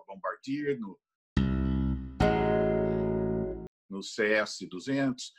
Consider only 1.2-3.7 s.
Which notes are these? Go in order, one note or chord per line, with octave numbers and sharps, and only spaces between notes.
C2
A1 F#3 G#3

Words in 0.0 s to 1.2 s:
a Bombardier no,